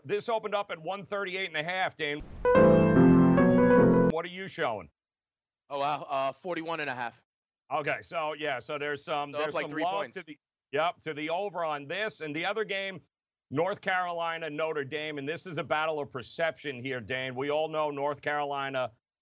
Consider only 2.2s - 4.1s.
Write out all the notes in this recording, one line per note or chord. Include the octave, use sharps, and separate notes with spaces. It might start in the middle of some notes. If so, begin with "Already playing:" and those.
B4
G2 E3 A3 C5
C3 F3 A3 C4
B2 F#3 B3 C#5
B4
B4
C3 F3 A3 A#4
B4